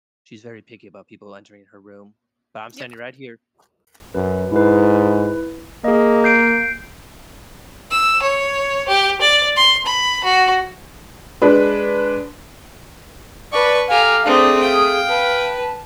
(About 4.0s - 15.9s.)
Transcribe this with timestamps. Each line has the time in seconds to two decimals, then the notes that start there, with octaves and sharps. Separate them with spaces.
4.15 F#2 B4
4.52 G#2 E4 B4
5.84 A#3 G#4 D#5
6.24 G6 C7 D7
7.91 E6
8.22 C#5
8.88 G4
9.21 D5
9.57 C6
9.86 B5
10.24 F#4
11.42 G#3 D4 B4
13.53 B4 D5 A5 C#6
13.90 G4 A4 F5 G#5 A#5
14.26 A3 C4 D4 G#4 D#6
14.61 F5 G5
15.09 B4 A5